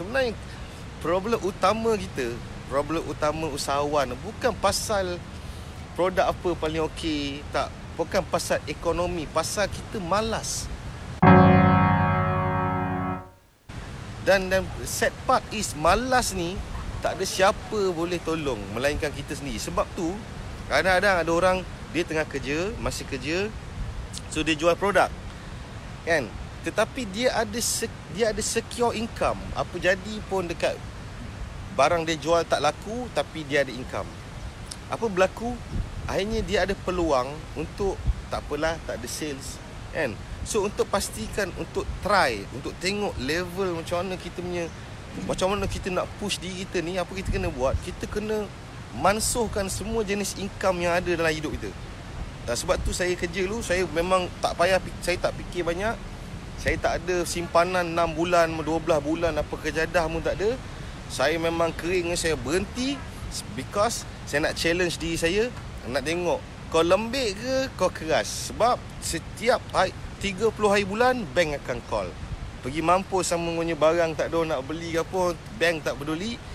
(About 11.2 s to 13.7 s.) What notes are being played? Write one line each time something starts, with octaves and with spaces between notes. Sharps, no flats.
G#1 F#2